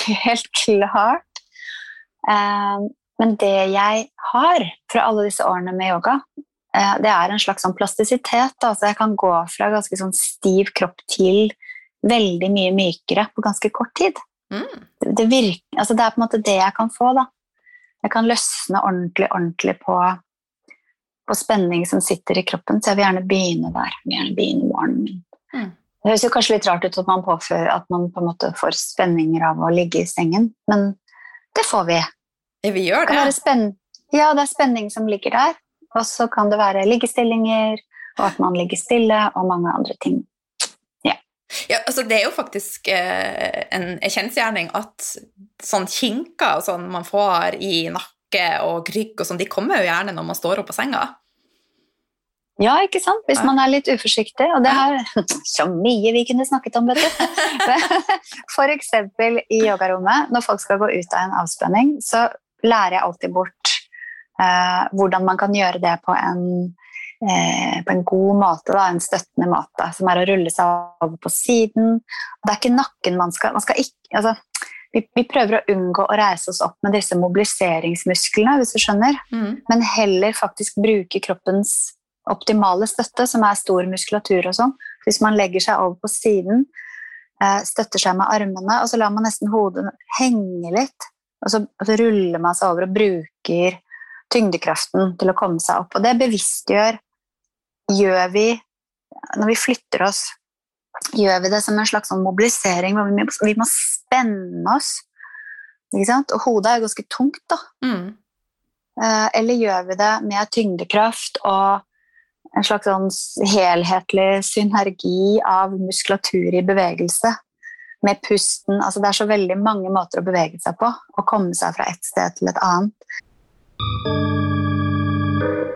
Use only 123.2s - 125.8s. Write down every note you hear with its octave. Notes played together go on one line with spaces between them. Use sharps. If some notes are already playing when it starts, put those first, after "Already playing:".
D#2 G#2 B2 D6 D#6
G2 D3 G#3 D4 D6 G#6
D#4 G#4 B4 C5 D5